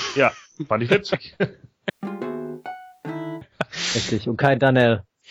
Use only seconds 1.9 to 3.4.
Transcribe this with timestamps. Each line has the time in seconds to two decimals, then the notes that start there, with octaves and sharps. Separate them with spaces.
2.03 G3 G#3 F4
2.22 D#2 B3 F#4 G#4 C5 E5
2.66 F#5
3.05 D3 D#3 D#4 E4